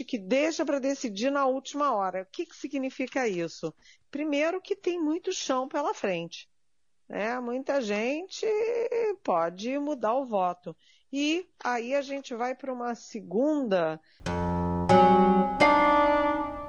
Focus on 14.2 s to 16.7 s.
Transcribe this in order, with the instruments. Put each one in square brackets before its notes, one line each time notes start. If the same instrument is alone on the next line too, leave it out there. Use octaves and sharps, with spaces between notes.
[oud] F2
[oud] F#3 G3 [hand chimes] C4 G#5
[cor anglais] D4 [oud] D#4 D5 F5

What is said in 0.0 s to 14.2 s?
que deixa para decidir na última hora. O que, que significa isso? Primeiro que tem muito chão pela frente. Né? Muita gente pode mudar o voto. E aí a gente vai para uma segunda